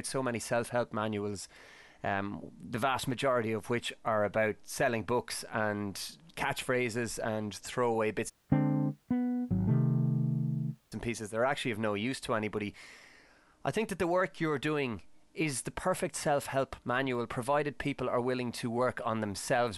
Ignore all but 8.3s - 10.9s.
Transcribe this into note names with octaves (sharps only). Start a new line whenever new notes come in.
D3 G#3 C4 D4
B3
G#1 F#3
C3 D#3 A3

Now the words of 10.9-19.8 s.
and pieces that are actually of no use to anybody. I think that the work you're doing is the perfect self help manual, provided people are willing to work on themselves.